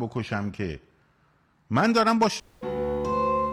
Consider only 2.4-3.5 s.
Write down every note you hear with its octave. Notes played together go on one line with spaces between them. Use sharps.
D2 F#4 B4 A5
C5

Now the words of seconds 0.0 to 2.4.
بکشم که. من دارم با,